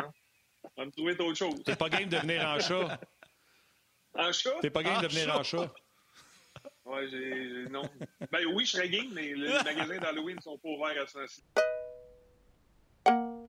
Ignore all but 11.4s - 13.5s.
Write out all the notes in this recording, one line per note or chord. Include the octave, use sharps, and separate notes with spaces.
B4 D#5
A#3 F#5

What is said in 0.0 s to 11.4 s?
Hein. On va me trouver autre chose. T'es pas game de venir en chat. En chat? T'es pas game de venir en chat. Ouais, j'ai. Non. Ben oui, je serais game, mais les magasins d'Halloween ne sont pas ouverts à ce